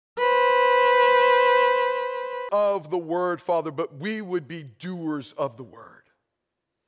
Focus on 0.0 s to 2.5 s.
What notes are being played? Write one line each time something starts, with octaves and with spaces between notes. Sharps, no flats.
B4 C5